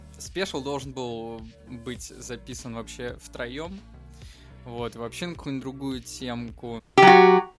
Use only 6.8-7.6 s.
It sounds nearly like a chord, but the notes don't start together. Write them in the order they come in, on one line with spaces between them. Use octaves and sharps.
G4 F#3 F#4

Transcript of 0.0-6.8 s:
Спешл должен был быть записан вообще втроем. Вот, вообще на какую-нибудь другую темку.